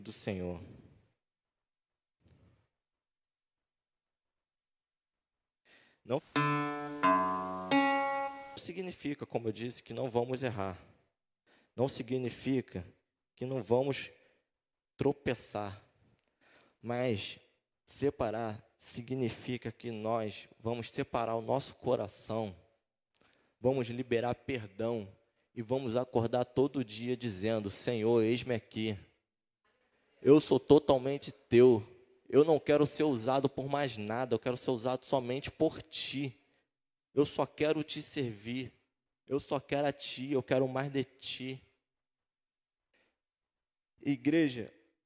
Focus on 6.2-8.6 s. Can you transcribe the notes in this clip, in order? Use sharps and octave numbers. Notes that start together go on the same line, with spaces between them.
D3
F#2
C#4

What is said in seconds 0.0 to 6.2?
do Senhor. Não